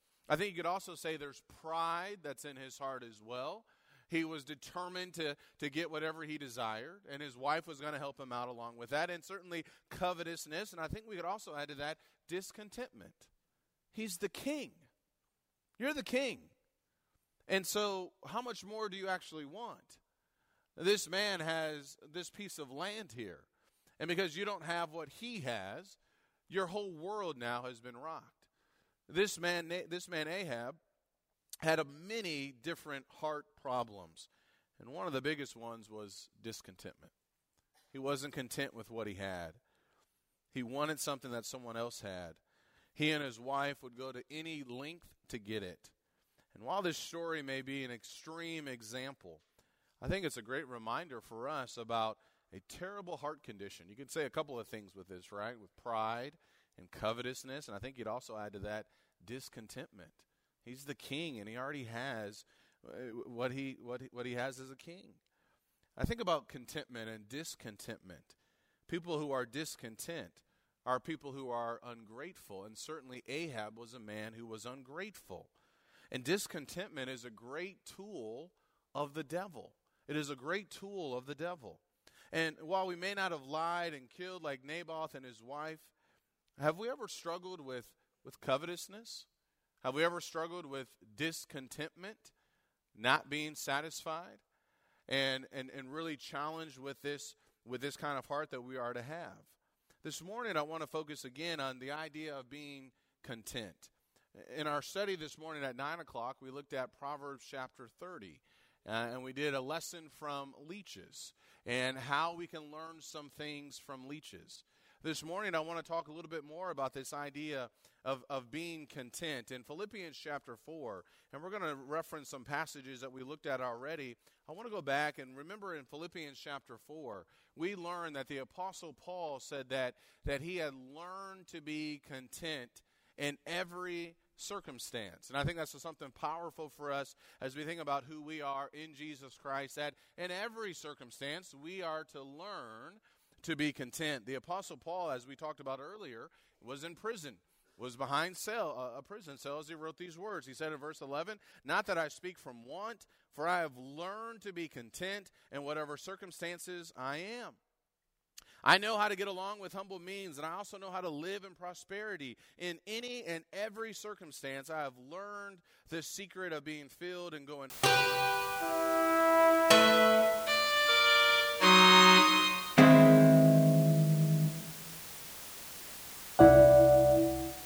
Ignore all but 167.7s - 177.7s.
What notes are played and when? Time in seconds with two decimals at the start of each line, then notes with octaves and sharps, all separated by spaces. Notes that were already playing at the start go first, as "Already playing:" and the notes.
167.83 G4 B4
168.62 E4
169.70 A3 B4 E5
170.47 D5
170.88 A#4 D6
171.61 F#3 D#4 F#4 C6 D#6
172.78 D#3 E3 G#3 C4 E4
176.39 C2 E4 D5 F#5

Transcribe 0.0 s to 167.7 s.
I think you could also say there's pride that's in his heart as well. He was determined to, to get whatever he desired, and his wife was going to help him out along with that, and certainly covetousness. And I think we could also add to that discontentment. He's the king. You're the king. And so, how much more do you actually want? This man has this piece of land here. And because you don't have what he has, your whole world now has been rocked. This man, this man Ahab, had a many different heart problems. And one of the biggest ones was discontentment. He wasn't content with what he had. He wanted something that someone else had. He and his wife would go to any length to get it. And while this story may be an extreme example, I think it's a great reminder for us about a terrible heart condition. You could say a couple of things with this, right? With pride and covetousness, and I think you'd also add to that discontentment. He's the king, and he already has uh, what he what he, what he has as a king. I think about contentment and discontentment. People who are discontent are people who are ungrateful, and certainly Ahab was a man who was ungrateful. And discontentment is a great tool of the devil. It is a great tool of the devil. And while we may not have lied and killed like Naboth and his wife, have we ever struggled with, with covetousness? Have we ever struggled with discontentment, not being satisfied, and, and, and really challenged with this, with this kind of heart that we are to have? This morning, I want to focus again on the idea of being content. In our study this morning at 9 o'clock, we looked at Proverbs chapter 30. Uh, and we did a lesson from leeches and how we can learn some things from leeches. This morning, I want to talk a little bit more about this idea of, of being content. In Philippians chapter 4, and we're going to reference some passages that we looked at already. I want to go back and remember in Philippians chapter 4, we learned that the Apostle Paul said that, that he had learned to be content in every circumstance. And I think that's something powerful for us as we think about who we are in Jesus Christ, that in every circumstance we are to learn to be content. The Apostle Paul, as we talked about earlier, was in prison, was behind cell, uh, a prison cell as he wrote these words. He said in verse 11, Not that I speak from want, for I have learned to be content in whatever circumstances I am. I know how to get along with humble means, and I also know how to live in prosperity. In any and every circumstance, I have learned the secret of being filled and going